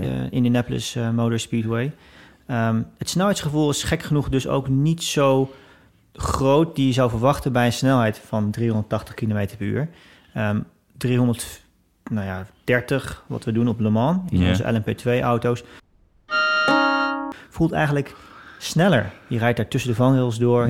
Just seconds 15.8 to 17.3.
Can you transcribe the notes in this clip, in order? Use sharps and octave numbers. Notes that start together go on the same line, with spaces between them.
D#5 F6
C#4 D#4